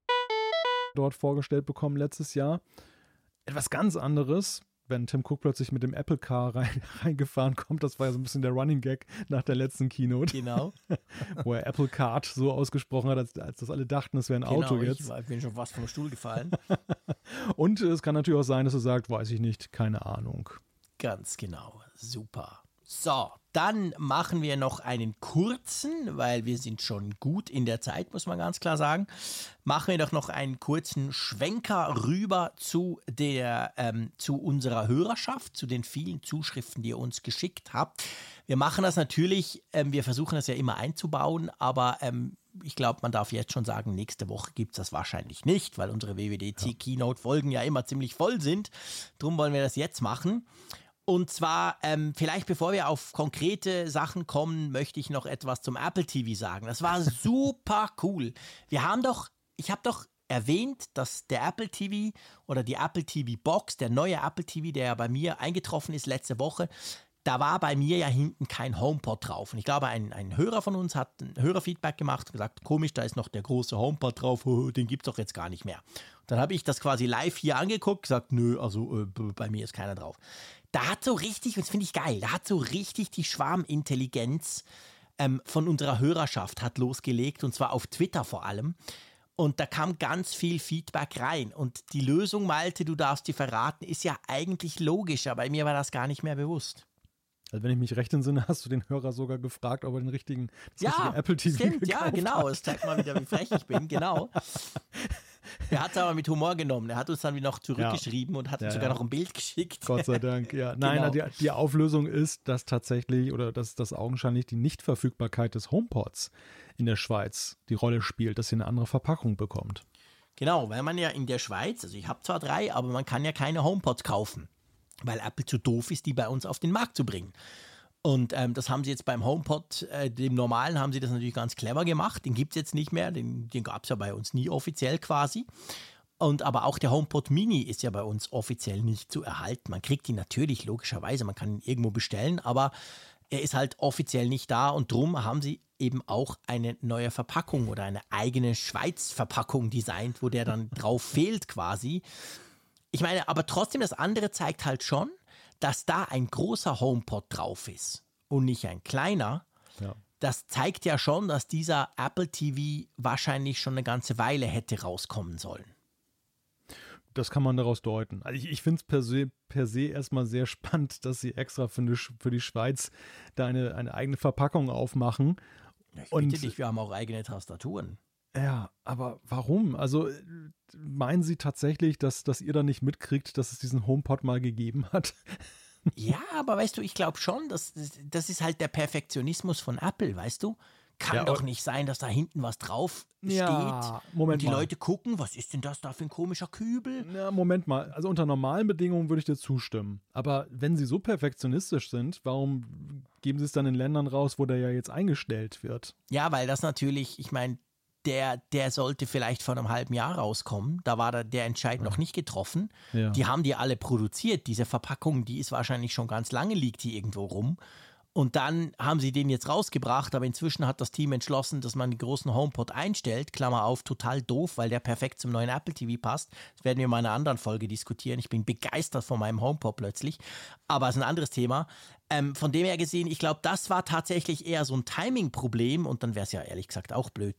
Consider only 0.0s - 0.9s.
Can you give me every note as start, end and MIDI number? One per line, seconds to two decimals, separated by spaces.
0.09 0.23 71
0.30 0.50 69
0.52 0.60 76
0.64 0.85 71